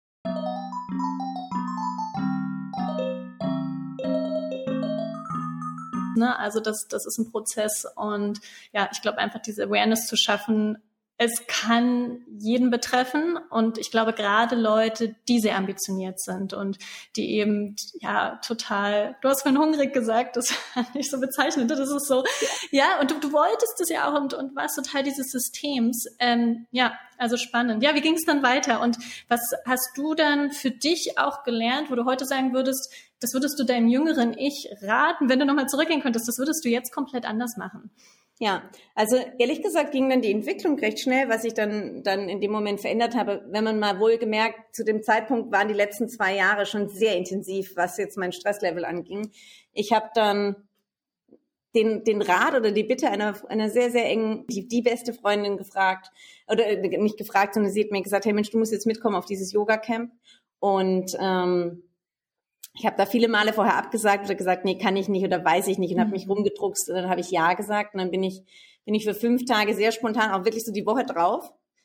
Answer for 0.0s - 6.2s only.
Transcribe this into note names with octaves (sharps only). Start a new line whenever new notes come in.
F#3 B3 E5
D#5
F#5
G5
B5
F#3 C4
B5
A5
G5
F#5
F#3 B3 B5
C6
A5
B5
A5
D#3 G3 C4 G5
G5
F#3 B3 F#5
D#5
C5
D#3 F#3 C4 E5
C5
F#3 C4 D#5
D#5
D#5
D#5
C5
E3 A3 C4 C5
D#5
E5
D#6
E6
E3 B3 D#6
D#6
D#6
E6
F#3 B3 D#6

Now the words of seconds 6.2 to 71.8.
Ne? Also das, das ist ein Prozess. Und ja, ich glaube einfach diese Awareness zu schaffen, es kann jeden betreffen und ich glaube gerade Leute, die sehr ambitioniert sind und die eben ja total, du hast von hungrig gesagt, das fand ich so bezeichnet, das ist so, ja, und du, du wolltest es ja auch und, und warst total dieses Systems. Ähm, ja, also spannend. Ja, wie ging es dann weiter und was hast du dann für dich auch gelernt, wo du heute sagen würdest, das würdest du deinem jüngeren Ich raten, wenn du nochmal zurückgehen könntest, das würdest du jetzt komplett anders machen? Ja, also ehrlich gesagt ging dann die Entwicklung recht schnell, was ich dann, dann in dem Moment verändert habe. Wenn man mal wohlgemerkt, zu dem Zeitpunkt waren die letzten zwei Jahre schon sehr intensiv, was jetzt mein Stresslevel anging. Ich habe dann den, den Rat oder die Bitte einer, einer sehr, sehr engen, die, die beste Freundin gefragt, oder äh, nicht gefragt, sondern sie hat mir gesagt, hey Mensch, du musst jetzt mitkommen auf dieses Yoga-Camp. Und ähm, ich habe da viele Male vorher abgesagt oder gesagt, nee, kann ich nicht oder weiß ich nicht und habe mich mhm. rumgedruckst und dann habe ich ja gesagt und dann bin ich bin ich für fünf Tage sehr spontan auch wirklich so die Woche drauf